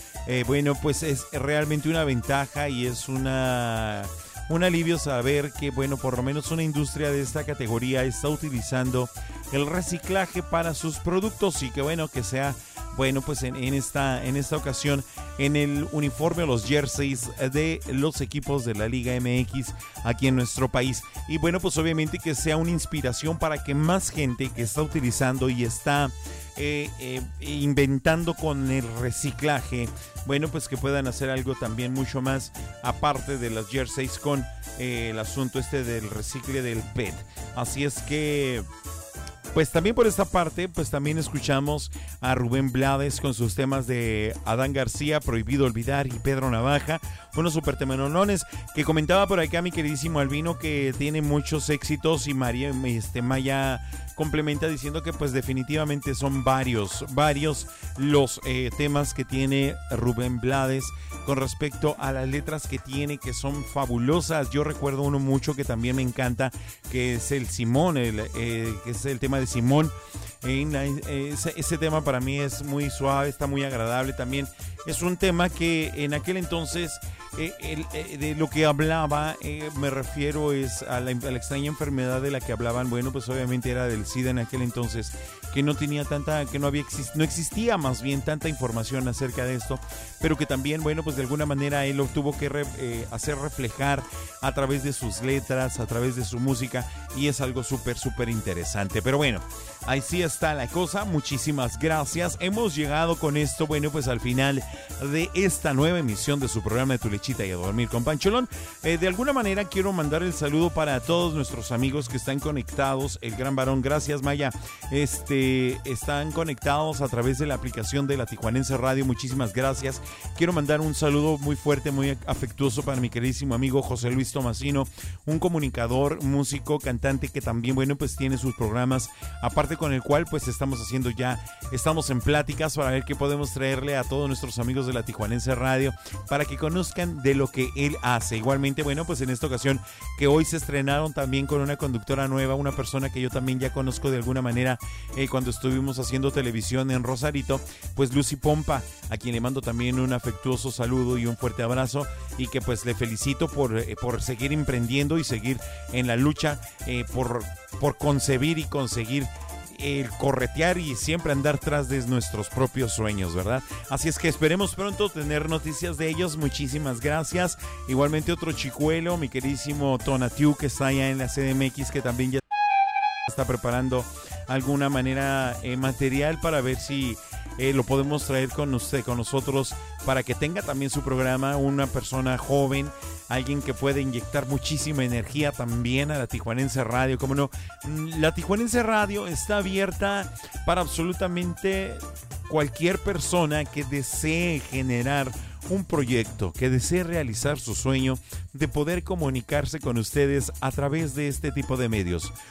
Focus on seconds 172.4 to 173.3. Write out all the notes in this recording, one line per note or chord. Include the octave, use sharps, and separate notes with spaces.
G#5
G5
G#5
G5
G#5